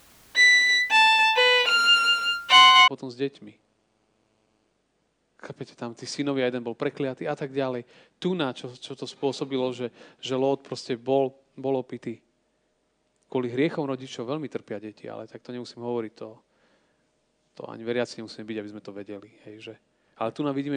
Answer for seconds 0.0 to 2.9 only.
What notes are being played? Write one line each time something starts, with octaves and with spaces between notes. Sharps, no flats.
B6
A5
B4
F6
F#5 C6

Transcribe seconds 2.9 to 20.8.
potom s deťmi. Kapete tam, tí synovia, jeden bol prekliatý a tak ďalej. Tu na, čo, čo to spôsobilo, že, že Lót proste bol, bol opitý. Kvôli hriechom rodičov veľmi trpia deti, ale tak to nemusím hovoriť, to, to ani veriaci nemusíme byť, aby sme to vedeli. Hej, že? Ale tu nám vidíme